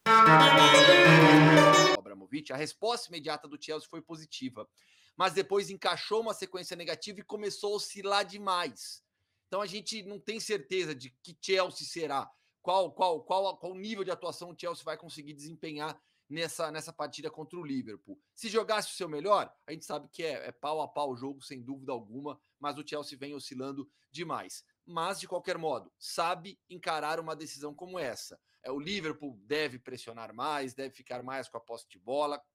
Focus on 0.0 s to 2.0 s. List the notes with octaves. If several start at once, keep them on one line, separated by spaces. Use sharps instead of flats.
A3
D#3
C#4
D3
C#5
F4
D#3
D3
D#2
D5
F#4